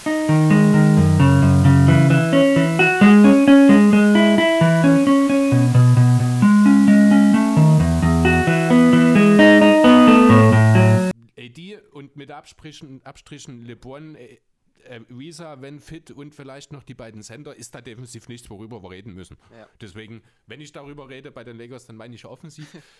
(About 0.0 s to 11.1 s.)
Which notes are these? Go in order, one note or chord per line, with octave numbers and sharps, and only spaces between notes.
D#4
D#3
G#3
D#3
F#2
C#3
F#2
C#3
E3
E3
C#4
E3
F#4
G#3
C#4
C#4
G#3
G#3
E4
E4
E3
C#4
C#4
C#4
B2
B2
B2
B2
G#3
C#4
G#3
C#4
A3
D#3
E2
E2
F#4
E3
B3
E3
G#3
D#4
D#4
B3
A3
A2
A2
F#3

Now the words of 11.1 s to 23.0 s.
AD und mit Abstrichen, Abstrichen LeBron, äh, äh, Visa, wenn fit und vielleicht noch die beiden Sender, ist da defensiv nichts, worüber wir reden müssen. Ja. Deswegen, wenn ich darüber rede bei den Lakers, dann meine ich offensiv.